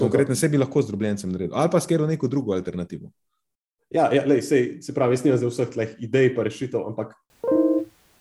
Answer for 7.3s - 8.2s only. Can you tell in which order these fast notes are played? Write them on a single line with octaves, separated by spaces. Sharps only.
A#4 C5 D#4 E4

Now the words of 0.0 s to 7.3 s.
to. konkretno se bi lahko z drobljencem naredil, ali pa skero neko drugo alternativo. Ja, ja lej, sej, se pravi, jaz nimam zdaj vseh teh idej pa rešitev, ampak